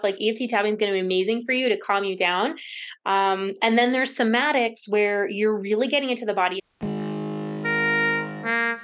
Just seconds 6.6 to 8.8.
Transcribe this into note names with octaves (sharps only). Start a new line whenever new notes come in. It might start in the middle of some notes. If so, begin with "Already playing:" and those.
D#3 G#3
A#4
A#3